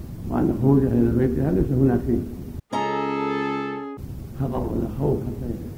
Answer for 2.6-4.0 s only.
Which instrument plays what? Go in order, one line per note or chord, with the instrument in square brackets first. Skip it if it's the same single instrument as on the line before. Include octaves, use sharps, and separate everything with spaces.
[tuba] C#2 [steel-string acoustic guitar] C#4 D#5 A#5 [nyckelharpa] G#4 [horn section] A4